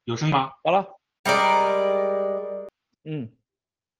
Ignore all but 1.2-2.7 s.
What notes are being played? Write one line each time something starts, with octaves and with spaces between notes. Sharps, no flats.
G3 G#3 A#4 D5